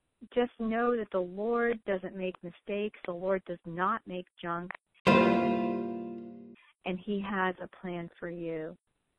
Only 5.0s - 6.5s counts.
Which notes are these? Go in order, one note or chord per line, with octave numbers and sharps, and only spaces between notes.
G3 A#3 E4 F4 B4 C5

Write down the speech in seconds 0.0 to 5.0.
just know that the Lord doesn't make mistakes. The Lord does not make junk,